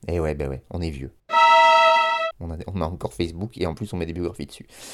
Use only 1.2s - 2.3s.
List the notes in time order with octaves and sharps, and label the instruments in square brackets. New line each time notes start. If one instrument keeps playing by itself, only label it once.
[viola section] E5 [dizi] A#5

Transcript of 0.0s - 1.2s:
Et ouais, ben ouais, on est vieux.